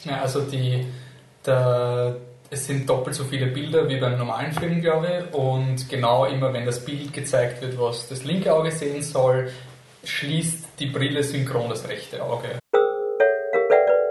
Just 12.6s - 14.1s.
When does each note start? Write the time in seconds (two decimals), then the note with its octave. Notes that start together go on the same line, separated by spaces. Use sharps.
12.73 G#4 A#4 C5 G5 D#6 E6
13.20 A4 C#5 E5 F#5
13.53 G4 A#4 F5
13.70 A4 B4 D5 E5 F#5 G5
13.87 B4 D5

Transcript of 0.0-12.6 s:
Ja, also die, der, es sind doppelt so viele Bilder wie beim normalen Film, glaube ich. Und genau immer, wenn das Bild gezeigt wird, was das linke Auge sehen soll, schließt die Brille synchron das rechte Auge.